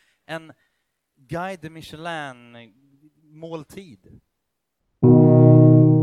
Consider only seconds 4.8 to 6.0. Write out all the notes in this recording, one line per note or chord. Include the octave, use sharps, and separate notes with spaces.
B2 D#3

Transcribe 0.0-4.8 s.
en Guide Michelin måltid